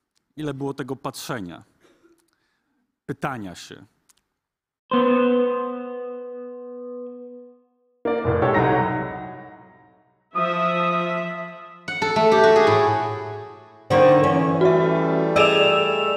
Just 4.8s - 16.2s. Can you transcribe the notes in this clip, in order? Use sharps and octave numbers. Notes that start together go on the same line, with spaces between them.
B3 C5
A#3 D5
F1 A2
G#3 G4 A4 C#5
C2 F#3 D#4 A#5 A#6
F3 E5 D#6
F#5
A4
A3
G4
F#4
G#4
A2
D3 D#3 A#3 C5
E3 C#4
G3 A3 F#4 E5
G#4 D5 D#5 E6 E7 F7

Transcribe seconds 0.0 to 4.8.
Ile było tego patrzenia, pytania się?